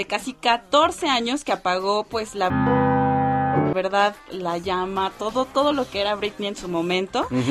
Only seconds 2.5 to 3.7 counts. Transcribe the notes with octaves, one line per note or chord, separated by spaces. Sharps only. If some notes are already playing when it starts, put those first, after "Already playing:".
Already playing: F2 C#3 F3 G#3
B4
D3 F#3 A3 C#5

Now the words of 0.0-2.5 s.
de casi 14 años que apagó pues la